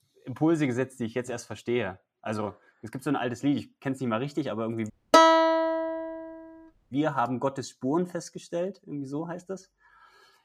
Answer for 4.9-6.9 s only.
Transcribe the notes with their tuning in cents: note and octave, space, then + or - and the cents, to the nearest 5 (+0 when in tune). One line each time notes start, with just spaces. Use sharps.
E4 -25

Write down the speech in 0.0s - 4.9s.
Impulse gesetzt, die ich jetzt erst verstehe. Also es gibt so ein altes Lied, ich kenne es nicht mal richtig, aber irgendwie